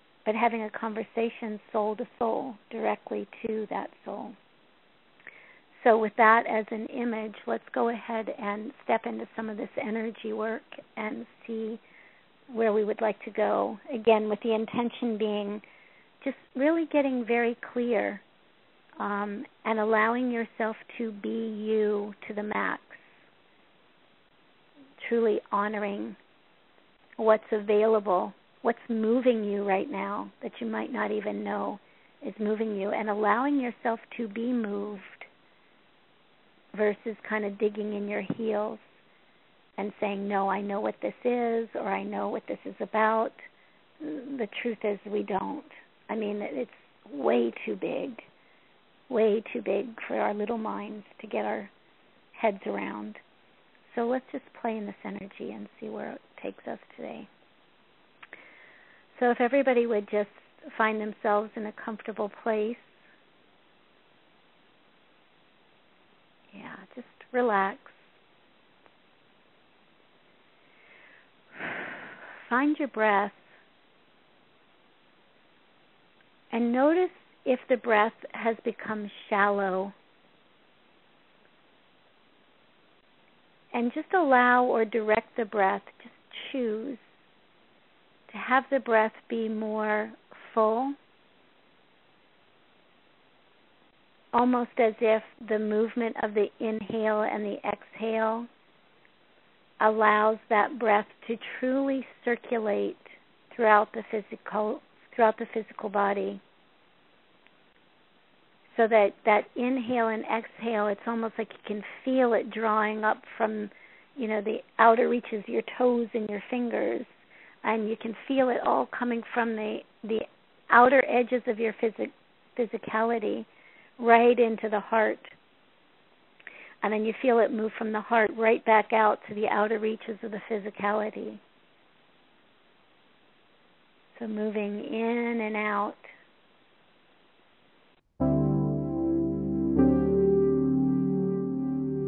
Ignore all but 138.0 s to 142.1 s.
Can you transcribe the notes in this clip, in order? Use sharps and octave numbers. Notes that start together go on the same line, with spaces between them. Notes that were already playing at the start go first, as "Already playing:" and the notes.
D2 D3 G3 C4 E4
D2 D3 F#3 C4 G4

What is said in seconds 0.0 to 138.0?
but having a conversation soul to soul, directly to that soul. So, with that as an image, let's go ahead and step into some of this energy work and see where we would like to go. Again, with the intention being just really getting very clear um, and allowing yourself to be you to the max. Truly honoring what's available, what's moving you right now that you might not even know is moving you, and allowing yourself to be moved versus kind of digging in your heels and saying, No, I know what this is, or I know what this is about. The truth is, we don't. I mean, it's way too big way too big for our little minds to get our heads around. So let's just play in this energy and see where it takes us today. So if everybody would just find themselves in a comfortable place. Yeah, just relax. Find your breath and notice if the breath has become shallow. And just allow or direct the breath, just choose to have the breath be more full, almost as if the movement of the inhale and the exhale allows that breath to truly circulate throughout the physical throughout the physical body so that that inhale and exhale it's almost like you can feel it drawing up from you know the outer reaches your toes and your fingers. And you can feel it all coming from the the outer edges of your physic, physicality right into the heart. And then you feel it move from the heart right back out to the outer reaches of the physicality. So moving in and out